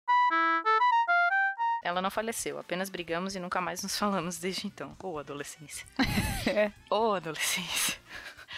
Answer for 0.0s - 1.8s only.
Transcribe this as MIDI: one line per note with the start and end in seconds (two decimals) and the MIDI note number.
0.09 0.27 83
0.31 0.58 64
0.66 0.76 69
0.80 0.91 83
0.92 1.02 82
1.08 1.30 77
1.31 1.49 79
1.59 1.76 82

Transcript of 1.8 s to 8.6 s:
Ela não faleceu, apenas brigamos e nunca mais nos falamos desde então. Ô, oh, adolescência. Ô, oh, adolescência.